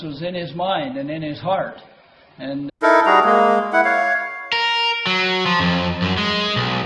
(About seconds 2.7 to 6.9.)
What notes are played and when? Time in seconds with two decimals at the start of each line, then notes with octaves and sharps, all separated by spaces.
2.82 D#4 E4 A4 A#4
3.06 G3 F#4 G#4 A#5
3.24 G#3 A#3
3.73 E4 F#5
3.85 C#5 F5
4.52 A#4
5.07 F#3
5.46 F3
5.60 F2
6.02 F#2
6.18 G#3
6.56 B1